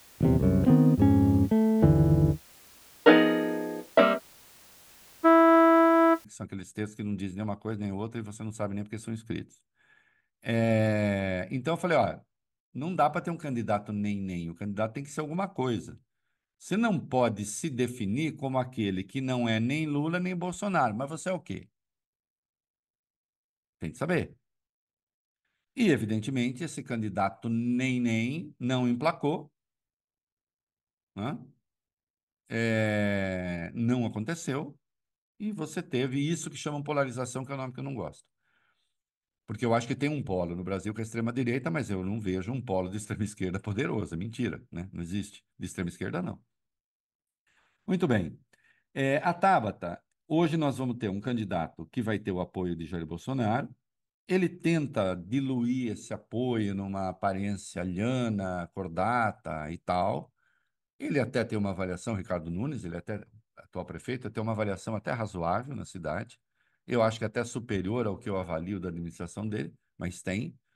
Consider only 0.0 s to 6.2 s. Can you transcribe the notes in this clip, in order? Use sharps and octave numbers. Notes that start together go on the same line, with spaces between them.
D#1 E2 C3
C2 F#2
D#3 B3 C4
F2 G#2 C#4
A3
G1 D#2 D3 E3
F3 B3 D#4 G#4 A#4
G3 A#3 C4 E5
E4